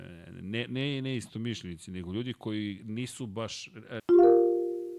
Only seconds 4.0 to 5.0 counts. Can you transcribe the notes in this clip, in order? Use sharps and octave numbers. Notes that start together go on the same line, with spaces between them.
F4 G4 A#4 F5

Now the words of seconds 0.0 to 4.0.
ne, ne, ne isto mišljenici, nego ljudi koji nisu baš,